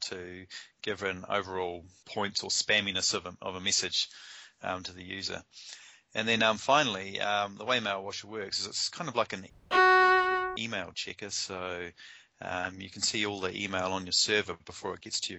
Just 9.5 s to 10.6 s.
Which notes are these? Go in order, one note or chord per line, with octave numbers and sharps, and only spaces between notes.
F#4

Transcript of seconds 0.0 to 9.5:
to give an overall points or spamminess of a, of a message um, to the user. And then um, finally, um, the way Mailwasher works is it's kind of like an